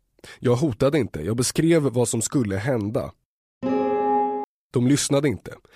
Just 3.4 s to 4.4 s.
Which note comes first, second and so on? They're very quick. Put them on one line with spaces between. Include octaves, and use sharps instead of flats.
C4 G#4 D5